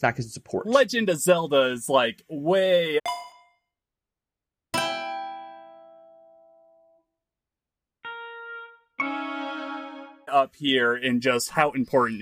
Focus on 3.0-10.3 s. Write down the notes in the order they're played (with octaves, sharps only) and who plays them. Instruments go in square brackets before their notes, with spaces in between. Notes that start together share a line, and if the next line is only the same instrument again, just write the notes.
[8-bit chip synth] F5 B5
[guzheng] E4 G5
[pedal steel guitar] A#4
[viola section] C#4 D#4 G#5 [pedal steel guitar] C#5 E5 C#6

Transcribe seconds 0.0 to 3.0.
not because it's a port. Legend of Zelda is like way